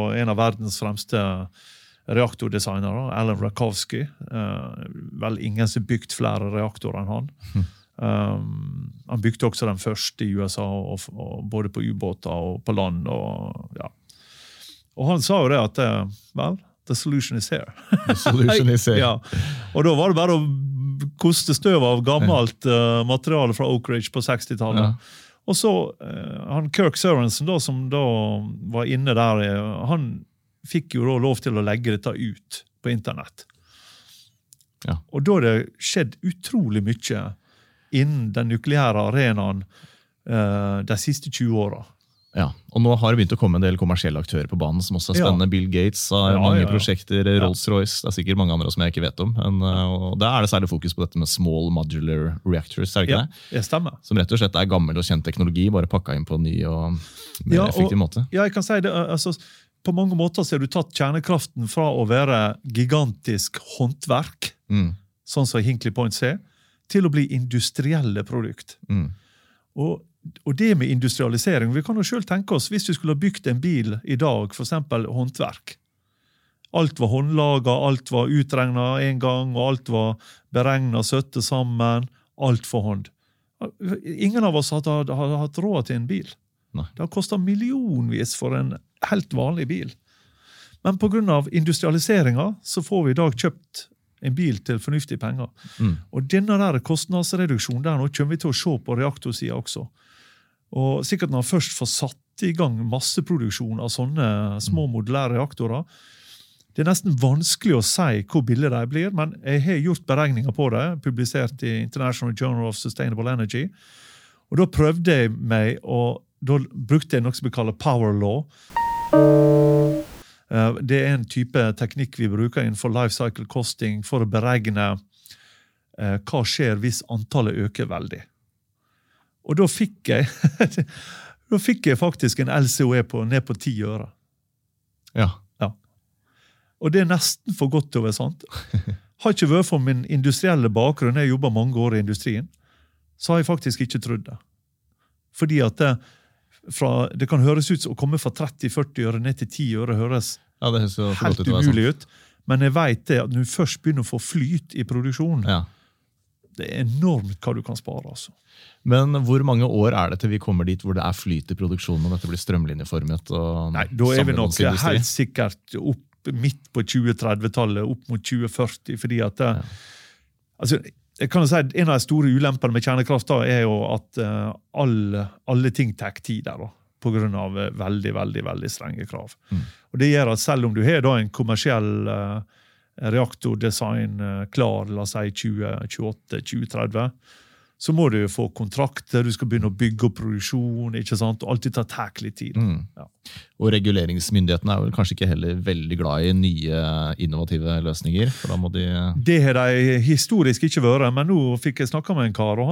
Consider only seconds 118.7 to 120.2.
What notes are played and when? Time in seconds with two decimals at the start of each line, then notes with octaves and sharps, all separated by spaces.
118.76 A#5
119.13 D3 D#4 D5